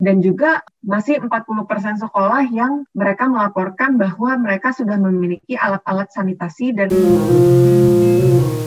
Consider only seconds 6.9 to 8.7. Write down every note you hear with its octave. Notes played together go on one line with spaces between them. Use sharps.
F#3 G#3
F3
A#2
D#3
C3 F3
C3
G#3
A#2
A#3
C3 F#3
F3
A#2 D#3